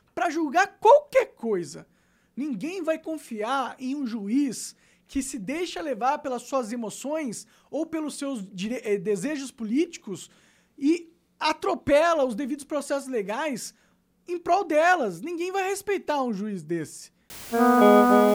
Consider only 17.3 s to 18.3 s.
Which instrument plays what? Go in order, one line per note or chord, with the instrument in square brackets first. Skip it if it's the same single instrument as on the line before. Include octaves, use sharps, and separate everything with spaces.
[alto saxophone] A#3 [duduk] B3
[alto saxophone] A#3
G#3
G#3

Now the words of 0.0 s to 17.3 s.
para julgar qualquer coisa. Ninguém vai confiar em um juiz que se deixa levar pelas suas emoções ou pelos seus eh, desejos políticos e atropela os devidos processos legais em prol delas. Ninguém vai respeitar um juiz desse